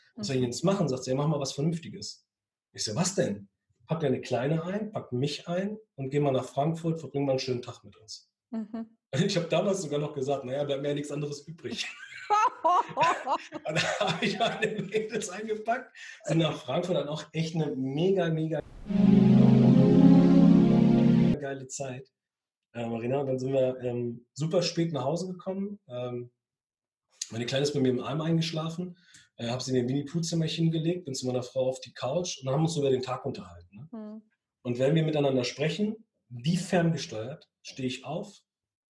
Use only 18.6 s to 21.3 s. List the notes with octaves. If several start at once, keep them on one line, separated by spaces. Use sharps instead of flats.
C3 F#3 G#3
A#3
C#3 F3 G#3 C4
C#4
C#3 F3 G#3 A#3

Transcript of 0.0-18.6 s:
Was soll ich denn jetzt machen? Sagt sie, ja, mach mal was Vernünftiges. Ich so, was denn? Pack deine Kleine ein, pack mich ein und geh mal nach Frankfurt, verbring mal einen schönen Tag mit uns. Mhm. Ich habe damals sogar noch gesagt, naja, bleibt mir ja nichts anderes übrig. dann habe ich meine Mädels eingepackt, sind nach Frankfurt, dann auch echt eine mega, mega